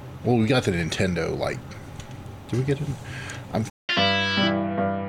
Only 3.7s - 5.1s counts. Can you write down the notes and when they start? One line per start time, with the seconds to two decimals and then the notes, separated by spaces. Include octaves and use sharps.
3.90 F4
3.97 G2 E4
4.37 E3 G3
4.78 G2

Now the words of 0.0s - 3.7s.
Well, we got the Nintendo. Like, did we get it? I'm